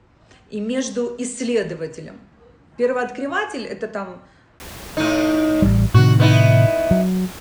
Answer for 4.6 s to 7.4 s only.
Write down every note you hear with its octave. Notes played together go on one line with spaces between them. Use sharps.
A2 D#4
A1 G3
A2 C3 D#3 F#4
B3 D#4 E4
F#3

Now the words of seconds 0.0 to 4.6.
и между исследователем. Первооткрыватель это там,